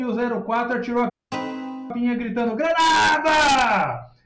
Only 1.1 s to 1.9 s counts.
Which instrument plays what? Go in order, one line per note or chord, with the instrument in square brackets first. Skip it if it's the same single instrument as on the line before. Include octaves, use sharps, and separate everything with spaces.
[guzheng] C4 D#4 B4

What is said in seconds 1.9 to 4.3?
pinha gritando Granada!